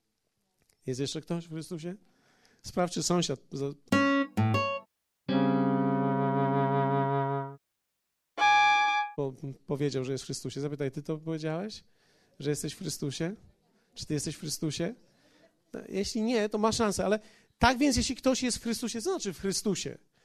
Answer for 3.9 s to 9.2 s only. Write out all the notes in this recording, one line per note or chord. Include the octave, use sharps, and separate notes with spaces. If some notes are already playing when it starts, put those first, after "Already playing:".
C#4
A2
C#5
C#3 G3 C4 C#4
G#5 D6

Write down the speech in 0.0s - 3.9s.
Jest jeszcze ktoś w Chrystusie? Sprawdź, czy sąsiad